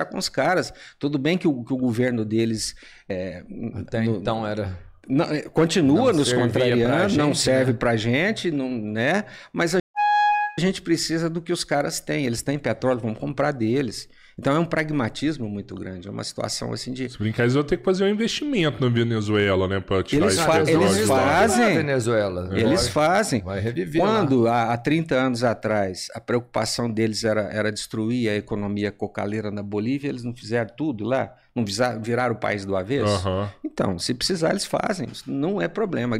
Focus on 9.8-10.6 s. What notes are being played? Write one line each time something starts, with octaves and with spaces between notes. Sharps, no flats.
G#5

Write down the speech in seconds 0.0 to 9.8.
com os caras. Tudo bem que o, que o governo deles. É, Até no, então era não, é, continua não nos contrariando, não serve né? para gente, não, né? Mas a